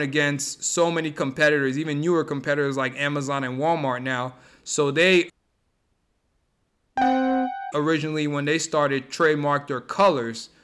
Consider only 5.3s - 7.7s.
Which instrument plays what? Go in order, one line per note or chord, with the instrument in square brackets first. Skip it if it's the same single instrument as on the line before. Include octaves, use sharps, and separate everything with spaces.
[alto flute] C4 [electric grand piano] F#5 G5